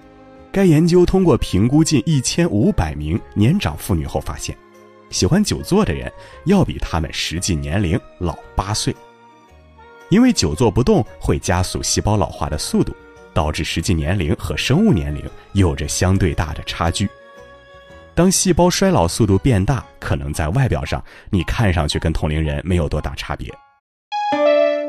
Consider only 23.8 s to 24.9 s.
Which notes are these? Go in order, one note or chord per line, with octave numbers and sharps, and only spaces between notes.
G#5
D4
E5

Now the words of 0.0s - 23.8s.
该研究通过评估近一千五百名年长妇女后发现，喜欢久坐的人要比他们实际年龄老八岁。因为久坐不动会加速细胞老化的速度，导致实际年龄和生物年龄有着相对大的差距。当细胞衰老速度变大，可能在外表上你看上去跟同龄人没有多大差别，